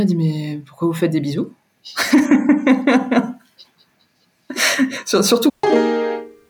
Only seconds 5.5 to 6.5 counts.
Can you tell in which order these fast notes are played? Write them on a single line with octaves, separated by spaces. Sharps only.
G#4 G4 D#4 A#3 A#4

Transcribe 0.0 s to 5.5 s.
Elle a dit mais pourquoi vous faites des bisous? Surtout